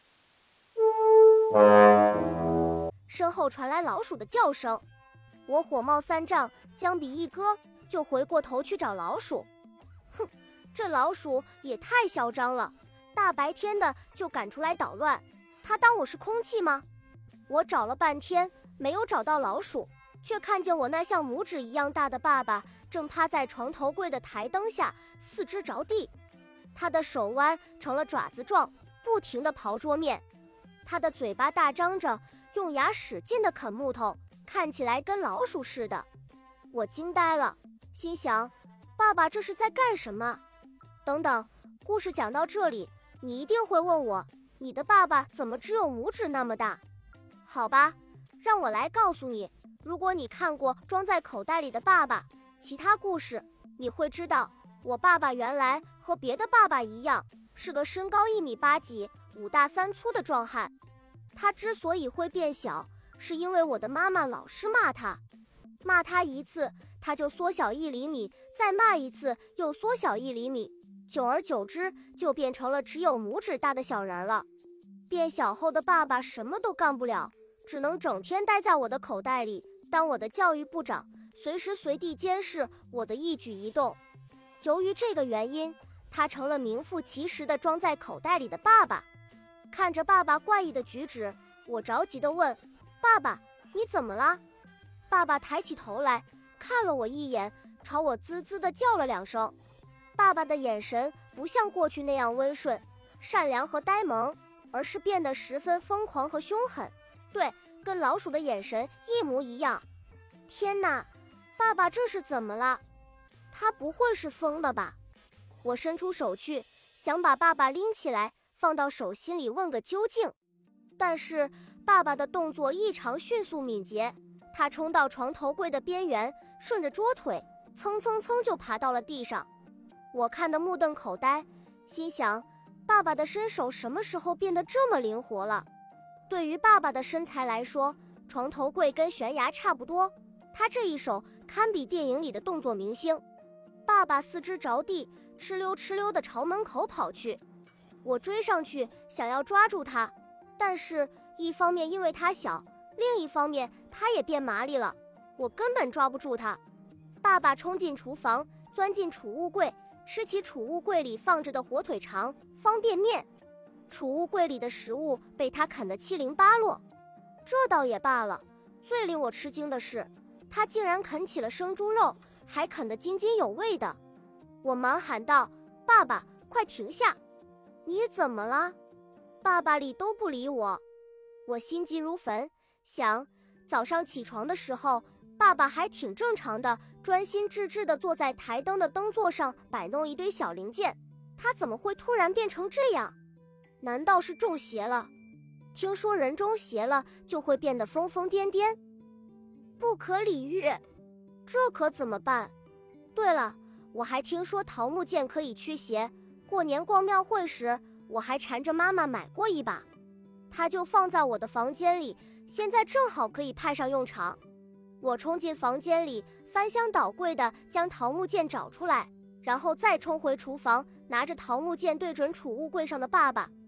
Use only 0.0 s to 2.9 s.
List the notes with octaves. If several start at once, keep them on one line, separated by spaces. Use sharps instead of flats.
A4
G#2
E2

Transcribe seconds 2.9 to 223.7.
身后传来老鼠的叫声。我火冒三丈，将笔一搁，就回过头去找老鼠。哼，这老鼠也太嚣张了，大白天的就赶出来捣乱。它当我是空气吗？我找了半天，没有找到老鼠，却看见我那像拇指一样大的爸爸正趴在床头柜的台灯下，四肢着地。他的手弯成了爪子状，不停地刨桌面；他的嘴巴大张着，用牙使劲地啃木头，看起来跟老鼠似的。我惊呆了，心想：爸爸这是在干什么？等等，故事讲到这里，你一定会问我，你的爸爸怎么只有拇指那么大？好吧，让我来告诉你。如果你看过《装在口袋里的爸爸》其他故事，你会知道。我爸爸原来和别的爸爸一样，是个身高一米八几、五大三粗的壮汉。他之所以会变小，是因为我的妈妈老是骂他，骂他一次他就缩小一厘米，再骂一次又缩小一厘米，久而久之就变成了只有拇指大的小人了。变小后的爸爸什么都干不了，只能整天待在我的口袋里，当我的教育部长，随时随地监视我的一举一动。由于这个原因，他成了名副其实的装在口袋里的爸爸。看着爸爸怪异的举止，我着急地问：“爸爸，你怎么了？”爸爸抬起头来看了我一眼，朝我滋滋地叫了两声。爸爸的眼神不像过去那样温顺、善良和呆萌，而是变得十分疯狂和凶狠。对，跟老鼠的眼神一模一样。天哪，爸爸这是怎么了？他不会是疯了吧？我伸出手去，想把爸爸拎起来，放到手心里问个究竟。但是爸爸的动作异常迅速敏捷，他冲到床头柜的边缘，顺着桌腿，蹭蹭蹭就爬到了地上。我看得目瞪口呆，心想：爸爸的身手什么时候变得这么灵活了？对于爸爸的身材来说，床头柜跟悬崖差不多。他这一手堪比电影里的动作明星。爸爸四肢着地，哧溜哧溜地朝门口跑去。我追上去想要抓住他，但是一方面因为他小，另一方面他也变麻利了，我根本抓不住他。爸爸冲进厨房，钻进储物柜，吃起储物柜里放着的火腿肠、方便面。储物柜里的食物被他啃得七零八落。这倒也罢了，最令我吃惊的是，他竟然啃起了生猪肉。还啃得津津有味的，我忙喊道：“爸爸，快停下！你怎么了？”爸爸理都不理我，我心急如焚，想早上起床的时候，爸爸还挺正常的，专心致志地坐在台灯的灯座上摆弄一堆小零件，他怎么会突然变成这样？难道是中邪了？听说人中邪了就会变得疯疯癫癫，不可理喻。这可怎么办？对了，我还听说桃木剑可以驱邪。过年逛庙会时，我还缠着妈妈买过一把，它就放在我的房间里，现在正好可以派上用场。我冲进房间里，翻箱倒柜的将桃木剑找出来，然后再冲回厨房，拿着桃木剑对准储物柜上的爸爸，